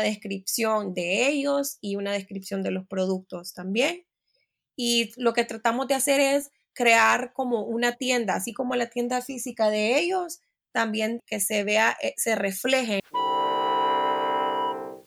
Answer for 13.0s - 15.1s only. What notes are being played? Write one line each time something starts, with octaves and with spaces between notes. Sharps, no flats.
C2 D3 C4 B5